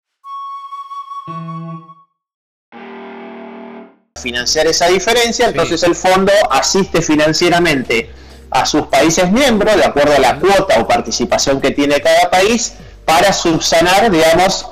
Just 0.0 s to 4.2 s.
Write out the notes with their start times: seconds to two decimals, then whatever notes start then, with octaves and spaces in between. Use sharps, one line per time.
0.24 C#6
1.28 E3
2.73 A#2 G3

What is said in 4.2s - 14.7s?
financiar esa diferencia, entonces el fondo asiste financieramente a sus países miembros, de acuerdo a la cuota o participación que tiene cada país, para subsanar, digamos,